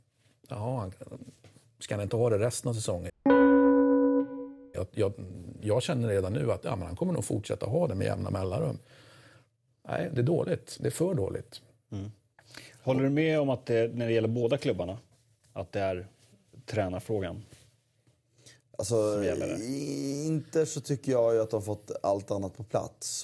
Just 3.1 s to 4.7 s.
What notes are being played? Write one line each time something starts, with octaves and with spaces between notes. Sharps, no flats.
C#4 B4